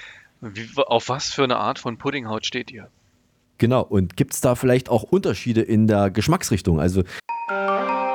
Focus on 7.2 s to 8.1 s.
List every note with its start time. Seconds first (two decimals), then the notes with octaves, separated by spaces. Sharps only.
7.29 A#5
7.49 G3 F6
7.68 D6
7.78 C4
7.89 A#5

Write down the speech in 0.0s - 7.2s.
Wie, auf was für eine Art von Puddinghaut steht ihr? Genau, und gibt es da vielleicht auch Unterschiede in der Geschmacksrichtung? Also